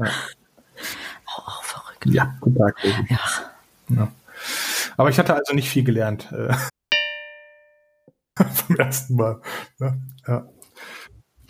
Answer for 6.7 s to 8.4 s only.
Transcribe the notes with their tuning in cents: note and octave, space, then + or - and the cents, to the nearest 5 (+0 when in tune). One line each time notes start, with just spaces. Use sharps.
D5 +20 A#5 +0